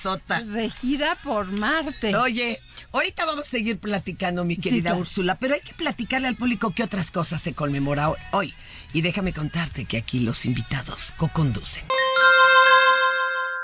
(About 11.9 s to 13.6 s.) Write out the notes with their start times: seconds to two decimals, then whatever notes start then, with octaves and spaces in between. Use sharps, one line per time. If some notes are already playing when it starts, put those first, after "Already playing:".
Already playing: C5
11.98 A#6
12.16 F6
12.21 G6
12.44 G6
12.67 G#6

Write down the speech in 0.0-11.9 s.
regida por Marte. Oye, ahorita vamos a seguir platicando, mi querida claro. Úrsula, pero hay que platicarle al público qué otras cosas se conmemora hoy. Y déjame contarte que aquí los invitados co-conducen.